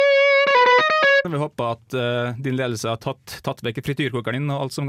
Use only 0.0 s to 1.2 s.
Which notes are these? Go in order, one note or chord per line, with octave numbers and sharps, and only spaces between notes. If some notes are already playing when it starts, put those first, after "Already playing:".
Already playing: C#5
C#5
B4
B4
D#5
D#5
C#5